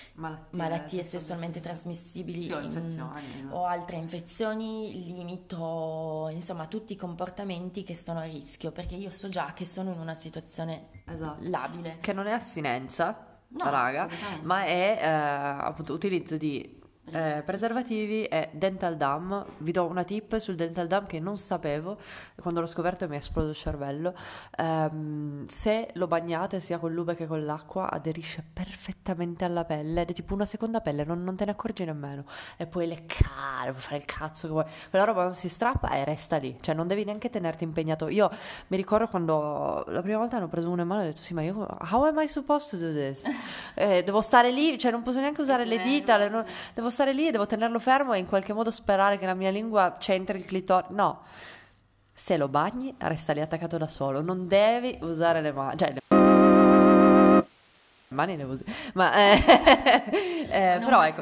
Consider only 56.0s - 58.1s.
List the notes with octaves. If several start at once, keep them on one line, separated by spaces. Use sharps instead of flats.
G3 C4 D#4 F4 D#5